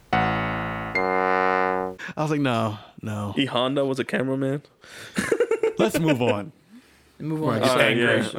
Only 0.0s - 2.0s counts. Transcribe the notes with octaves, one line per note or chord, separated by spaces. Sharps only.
A1 F#5
F#2 C7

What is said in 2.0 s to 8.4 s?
I was like, no, no. E Honda was a cameraman. Let's move on. Move on. Right, to get All right, yeah.